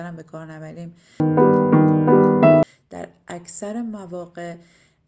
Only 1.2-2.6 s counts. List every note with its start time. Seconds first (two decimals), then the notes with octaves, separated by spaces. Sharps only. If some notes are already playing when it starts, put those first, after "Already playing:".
Already playing: D#3 B3
1.37 G3 B3
1.72 D#3
2.07 G3 B3
2.42 D#3 E5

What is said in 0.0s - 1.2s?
هم به کار نبریم